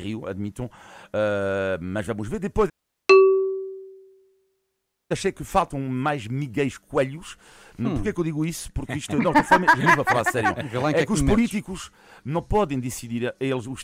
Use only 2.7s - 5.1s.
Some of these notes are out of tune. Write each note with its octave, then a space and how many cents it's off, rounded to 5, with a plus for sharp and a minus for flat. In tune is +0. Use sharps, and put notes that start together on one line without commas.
G4 -35